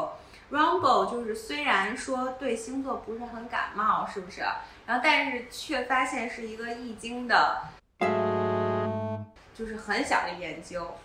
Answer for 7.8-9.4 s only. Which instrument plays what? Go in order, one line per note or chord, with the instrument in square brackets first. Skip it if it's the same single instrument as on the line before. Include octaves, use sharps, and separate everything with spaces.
[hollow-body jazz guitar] G#2 E5 F5 [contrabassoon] F#3 [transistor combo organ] G#3 [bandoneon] A3